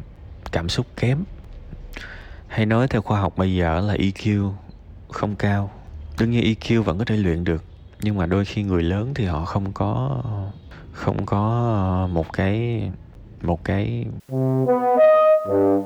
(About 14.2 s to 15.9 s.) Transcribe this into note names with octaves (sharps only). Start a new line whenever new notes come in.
C3
B3
D#5
G2